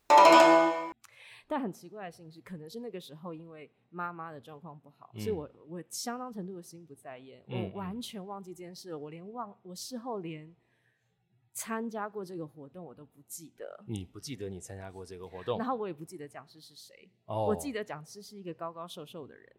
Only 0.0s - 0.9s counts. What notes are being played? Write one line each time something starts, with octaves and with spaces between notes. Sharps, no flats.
D3
G3
E3
B3
E3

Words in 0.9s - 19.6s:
但很奇怪的事情是，可能是那个时候因为妈妈的状况不好，所以我我相当程度的心不在焉，我完全忘记这件事，我连忘我事后连参加过这个活动我都不记得。你不记得你参加过这个活动？然后我也不记得讲师是谁。哦，我记得讲师是一个高高瘦瘦的人。